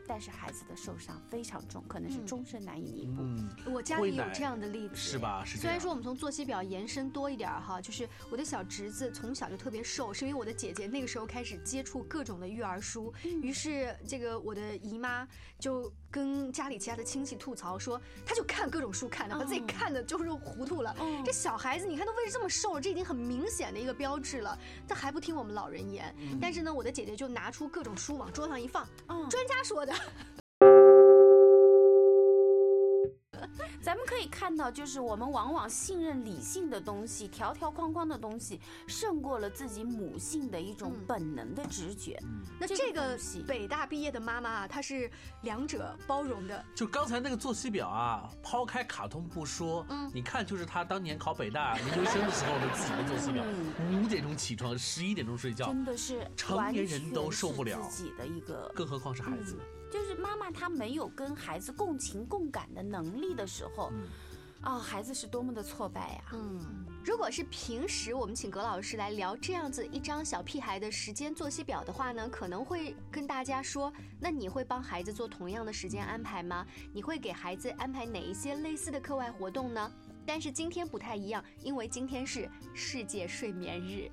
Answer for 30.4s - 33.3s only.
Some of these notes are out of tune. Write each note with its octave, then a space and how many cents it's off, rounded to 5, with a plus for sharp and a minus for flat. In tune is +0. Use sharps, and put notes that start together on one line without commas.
G4 +0 C5 +35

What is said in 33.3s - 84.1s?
咱们可以看到，就是我们往往信任理性的东西、条条框框的东西，胜过了自己母性的一种嗯。本能的直觉。那这个北大毕业的妈妈啊，她是两者包容的。就刚才那个作息表啊，抛开卡通不说，嗯。你看就是她当年考北大研究生的时候的自己的作息表，五点钟起床，十一点钟睡觉，真的是成年人都受不了。自己的一个，更何况是孩子。就是妈妈她没有跟孩子共情共感的能力的时候，啊、孩子是多么的挫败呀、嗯，如果是平时我们请葛老师来聊这样子一张小屁孩的时间作息表的话呢，可能会跟大家说，那你会帮孩子做同样的时间安排吗？你会给孩子安排哪一些类似的课外活动呢？但是今天不太一样，因为今天是世界睡眠日。